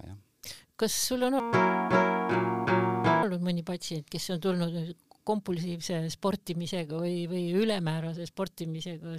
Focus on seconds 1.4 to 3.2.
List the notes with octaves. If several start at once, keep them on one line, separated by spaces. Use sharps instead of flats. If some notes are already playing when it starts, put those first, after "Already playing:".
Already playing: A#3
F#3 C#4 E4 A#4
F#3 C#4 E4 A#4
A#2 F#3 A#3
A#2 F#3 A#3
E3 A#3 E4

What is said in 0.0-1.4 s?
jah. kas sul on